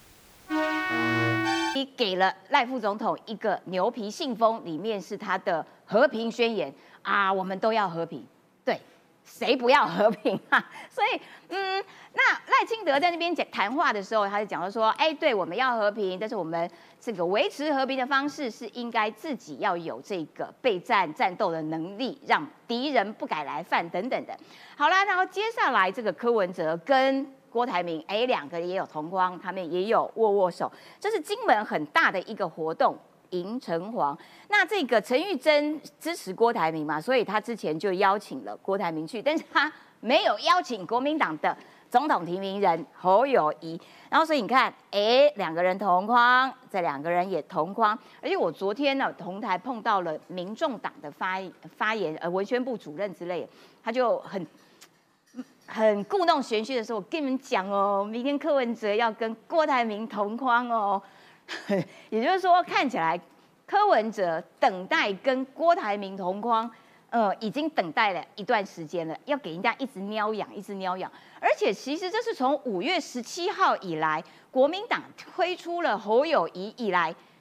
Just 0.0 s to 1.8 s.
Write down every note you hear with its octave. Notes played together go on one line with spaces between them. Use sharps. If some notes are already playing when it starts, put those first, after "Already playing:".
D#4 F#4
A#2 E4
G5 A5 G6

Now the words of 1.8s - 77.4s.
给了赖副总统一个牛皮信封，里面是他的和平宣言啊，我们都要和平，对，谁不要和平啊？所以，嗯，那赖清德在那边讲谈话的时候，他就讲到说，哎，对，我们要和平，但是我们这个维持和平的方式是应该自己要有这个备战战斗的能力，让敌人不敢来犯等等的。好啦，然后接下来这个柯文哲跟郭台铭，哎，两个也有同框，他们也有握握手，这是金门很大的一个活动。迎城隍，那这个陈玉珍支持郭台铭嘛，所以他之前就邀请了郭台铭去，但是他没有邀请国民党的总统提名人侯友谊。然后所以你看，哎，两个人同框，这两个人也同框，而且我昨天呢同台碰到了民众党的发发言，呃，文宣部主任之类，他就很很故弄玄虚的时候，我跟你们讲哦，明天柯文哲要跟郭台铭同框哦。也就是说，看起来柯文哲等待跟郭台铭同框，呃，已经等待了一段时间了，要给人家一直瞄养，一直瞄养。而且，其实这是从五月十七号以来，国民党推出了侯友谊以来，